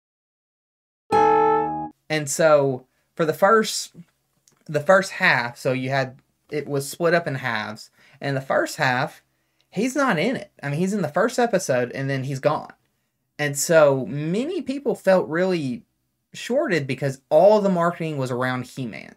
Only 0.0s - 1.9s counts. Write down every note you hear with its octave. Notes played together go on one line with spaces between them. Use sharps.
D#2 A4 G#5